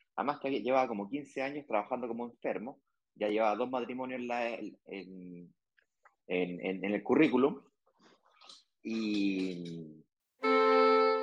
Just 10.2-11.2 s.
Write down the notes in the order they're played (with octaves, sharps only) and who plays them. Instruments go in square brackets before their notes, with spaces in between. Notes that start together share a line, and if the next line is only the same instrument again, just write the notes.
[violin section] C4 [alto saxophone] A4